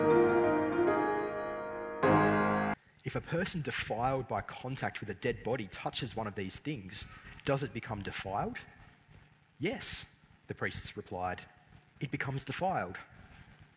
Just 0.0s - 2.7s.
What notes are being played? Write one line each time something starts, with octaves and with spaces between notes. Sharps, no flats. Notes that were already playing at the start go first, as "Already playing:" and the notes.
Already playing: G#1 G#2 D#3 A#3 A#4 D#5
F4
F4
D#4
D#4
F4
D#4 G#4
G#1 G#2 D#3 G#3 G#4 C5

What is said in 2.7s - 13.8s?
If a person defiled by contact with a dead body touches one of these things, does it become defiled? Yes, the priests replied, it becomes defiled.